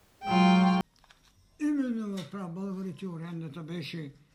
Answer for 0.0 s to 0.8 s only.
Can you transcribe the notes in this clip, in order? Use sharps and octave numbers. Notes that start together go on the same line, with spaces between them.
F#3 G#3 F4 G5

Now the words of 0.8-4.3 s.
именно в прабългарите урендата беше